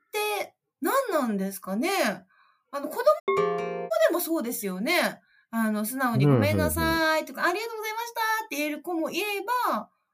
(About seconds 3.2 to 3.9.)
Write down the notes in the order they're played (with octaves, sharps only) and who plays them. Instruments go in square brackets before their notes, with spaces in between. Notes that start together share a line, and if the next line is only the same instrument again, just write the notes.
[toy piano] G4
[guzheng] F3 [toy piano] G#4
[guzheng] A#3